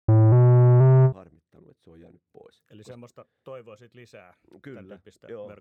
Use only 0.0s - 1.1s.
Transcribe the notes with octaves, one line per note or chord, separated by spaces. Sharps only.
A2
B2
C3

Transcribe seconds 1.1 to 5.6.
harmittanut, että se on jäänyt pois. Eli Koska... semmoista toivoisit lisää kyllä, joo,